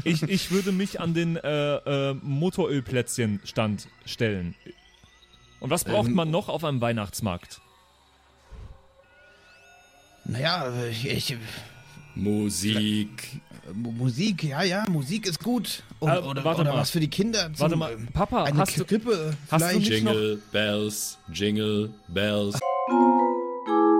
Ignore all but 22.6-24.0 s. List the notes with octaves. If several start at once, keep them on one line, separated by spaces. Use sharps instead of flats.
C5 C#5 F5 F#5 C6
B3 C4 F4 G#5 A#5
C5 A#5
B4 B5
A3 E4 G#4 G#5 D6